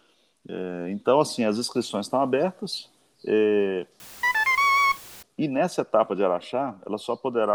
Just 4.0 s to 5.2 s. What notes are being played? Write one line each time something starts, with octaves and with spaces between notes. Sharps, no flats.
B5
A5
C6
C#6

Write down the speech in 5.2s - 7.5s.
e nessa etapa de Araxá, ela só poderá